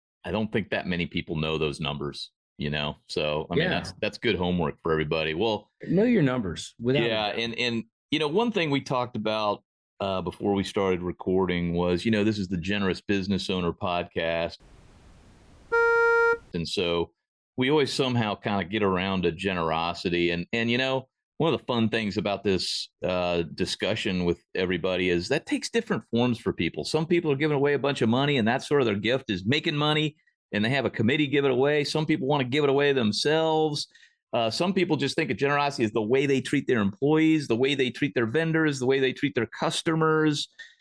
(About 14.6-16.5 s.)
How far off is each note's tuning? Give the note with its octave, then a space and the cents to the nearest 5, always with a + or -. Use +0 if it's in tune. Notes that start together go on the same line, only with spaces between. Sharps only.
A#4 -5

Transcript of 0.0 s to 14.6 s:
I don't think that many people know those numbers. You know, so I mean, that's that's good homework for everybody. Well, know your numbers. Without yeah, and and you know, one thing we talked about uh, before we started recording was, you know, this is the Generous Business Owner podcast,